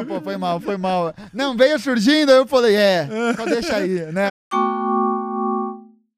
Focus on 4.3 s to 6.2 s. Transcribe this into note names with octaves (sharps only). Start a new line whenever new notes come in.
A3 B3 F#4 G5 C#6 D6